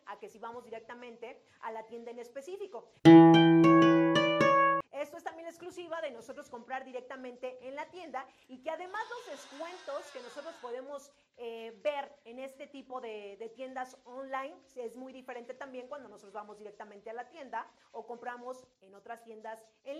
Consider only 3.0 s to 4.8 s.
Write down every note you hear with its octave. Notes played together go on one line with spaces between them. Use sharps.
E3
G5
C#5
B4
D5
C#5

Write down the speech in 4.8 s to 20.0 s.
Esto es también exclusiva de nosotros comprar directamente en la tienda y que además los descuentos que nosotros podemos eh, ver en este tipo de, de, tiendas online es muy diferente también cuando nosotros vamos directamente a la tienda o compramos en otras tiendas en